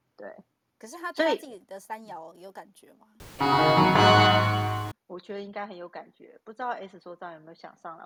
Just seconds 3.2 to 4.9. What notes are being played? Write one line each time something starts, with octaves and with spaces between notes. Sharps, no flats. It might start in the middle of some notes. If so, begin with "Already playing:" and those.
C#3 F#4
C#3
D#3
F#3
G#2 F#4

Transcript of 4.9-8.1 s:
我觉得应该很有感觉。不知道 S 所长有没有想上来？